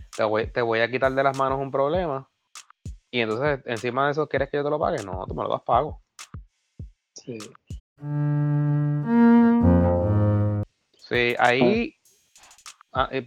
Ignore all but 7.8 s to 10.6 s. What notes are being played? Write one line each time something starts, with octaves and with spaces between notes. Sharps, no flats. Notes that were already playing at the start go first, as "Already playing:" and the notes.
D3
A#3
F2
G#2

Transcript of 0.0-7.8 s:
te, voy, a quitar de las manos un problema. Y entonces, encima de eso, ¿quieres que yo te lo pague? No, tú me lo das pago. Sí.